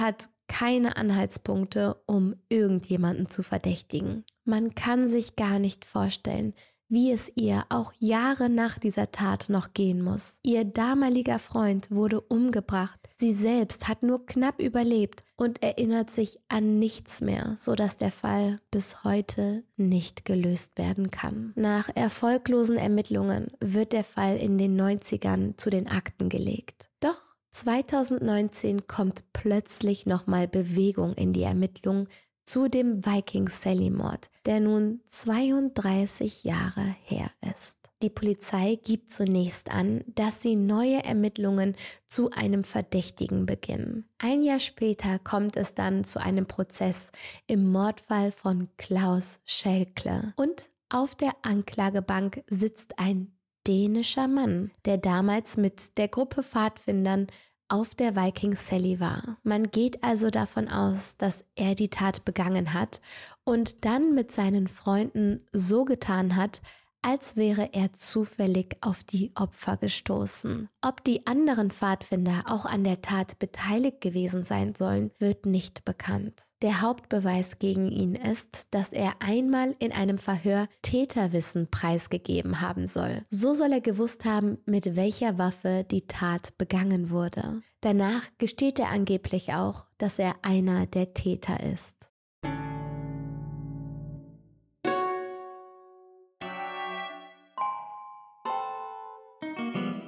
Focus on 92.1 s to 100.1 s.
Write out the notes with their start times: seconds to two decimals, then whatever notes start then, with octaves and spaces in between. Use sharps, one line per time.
92.43 A1 D3 C#4 D4
94.85 F#4 C#5
96.42 F#3 D4 C#5 D5 E5 G5
97.58 G#5 A#5 C6
98.45 A4 B4 C5 G5 C6
99.42 D#4
99.57 A#3 F#4
99.74 F3 G3 G#3 B3
99.93 E4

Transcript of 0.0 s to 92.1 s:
hat keine Anhaltspunkte, um irgendjemanden zu verdächtigen. Man kann sich gar nicht vorstellen, wie es ihr auch Jahre nach dieser Tat noch gehen muss. Ihr damaliger Freund wurde umgebracht, sie selbst hat nur knapp überlebt und erinnert sich an nichts mehr, sodass der Fall bis heute nicht gelöst werden kann. Nach erfolglosen Ermittlungen wird der Fall in den 90ern zu den Akten gelegt. Doch 2019 kommt plötzlich nochmal Bewegung in die Ermittlungen zu dem Viking Sally Mord, der nun 32 Jahre her ist. Die Polizei gibt zunächst an, dass sie neue Ermittlungen zu einem Verdächtigen beginnen. Ein Jahr später kommt es dann zu einem Prozess im Mordfall von Klaus Schelkle und auf der Anklagebank sitzt ein dänischer Mann, der damals mit der Gruppe Pfadfindern auf der Viking Sally war. Man geht also davon aus, dass er die Tat begangen hat und dann mit seinen Freunden so getan hat, als wäre er zufällig auf die Opfer gestoßen. Ob die anderen Pfadfinder auch an der Tat beteiligt gewesen sein sollen, wird nicht bekannt. Der Hauptbeweis gegen ihn ist, dass er einmal in einem Verhör Täterwissen preisgegeben haben soll. So soll er gewusst haben, mit welcher Waffe die Tat begangen wurde. Danach gesteht er angeblich auch, dass er einer der Täter ist.